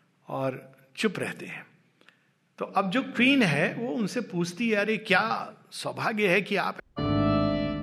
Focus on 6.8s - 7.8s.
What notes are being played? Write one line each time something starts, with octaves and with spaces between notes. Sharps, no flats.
G#1 D2 G#2 D3 D5 E5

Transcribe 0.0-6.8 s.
और चुप रहते हैं। तो अब जो क्वीन है, वो उनसे पूछती है, अरे, क्या सौभाग्य है कि आप